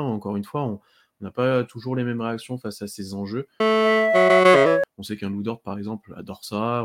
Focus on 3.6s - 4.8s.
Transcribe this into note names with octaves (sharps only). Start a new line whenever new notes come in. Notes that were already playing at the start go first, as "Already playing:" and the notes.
Already playing: A3
E5
F#3
F#3
F#3 C#5
C#3 E5
E3 C#5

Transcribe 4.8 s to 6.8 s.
On sait qu'un Loudor, par exemple, adore ça.